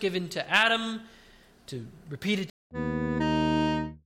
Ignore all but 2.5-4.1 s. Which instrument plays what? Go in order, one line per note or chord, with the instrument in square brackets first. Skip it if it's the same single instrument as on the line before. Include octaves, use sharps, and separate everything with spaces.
[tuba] D#2 [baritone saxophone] B3
[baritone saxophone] D#4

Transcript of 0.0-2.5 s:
given to Adam to repeated